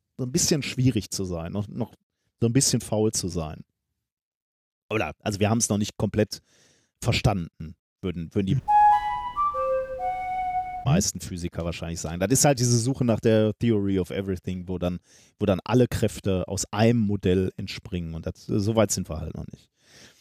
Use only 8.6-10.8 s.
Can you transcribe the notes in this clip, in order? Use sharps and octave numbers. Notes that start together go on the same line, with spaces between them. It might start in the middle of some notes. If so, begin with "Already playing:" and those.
G#5
B5
D6
C5
F#5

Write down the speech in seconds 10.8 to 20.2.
meisten Physiker wahrscheinlich sagen. Das ist halt diese Suche nach der Theory of Everything, wo dann, wo dann alle Kräfte aus einem Modell entspringen. Und das, so weit sind wir halt noch nicht.